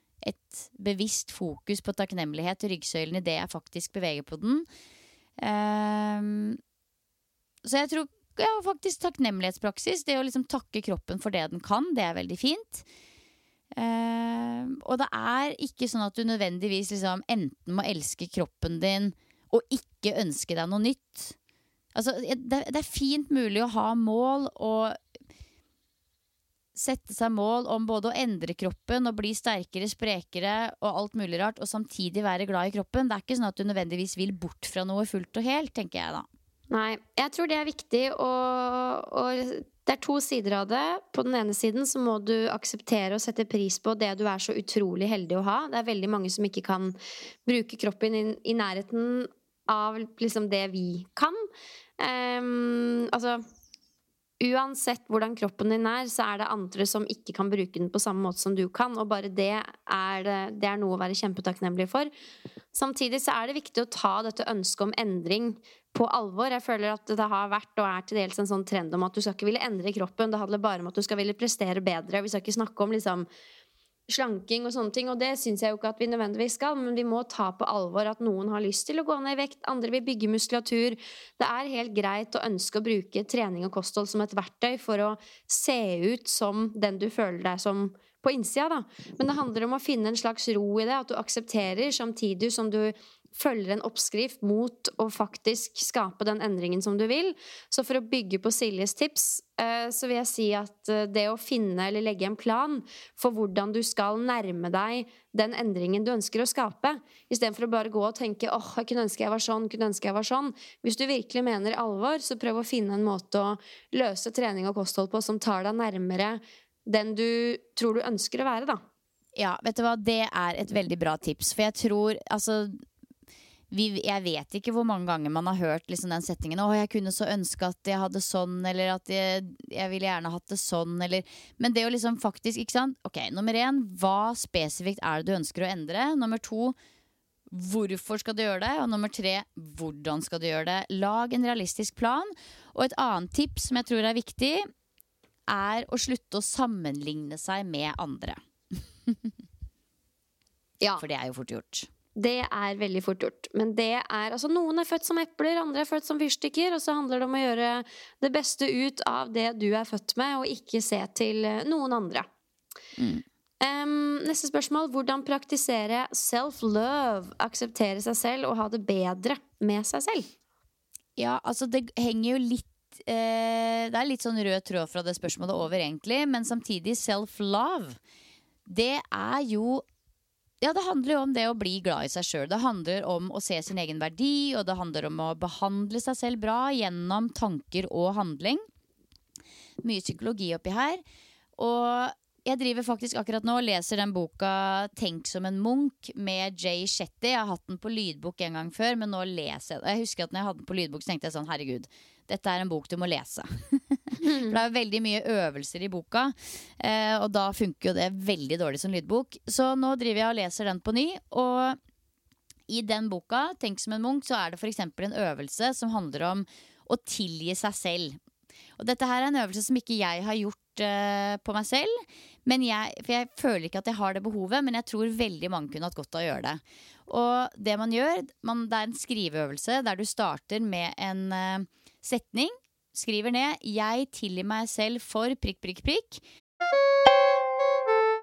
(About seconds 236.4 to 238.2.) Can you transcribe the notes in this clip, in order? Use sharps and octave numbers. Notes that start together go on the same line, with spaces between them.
F5
C#5
C5 G5
C#5
A4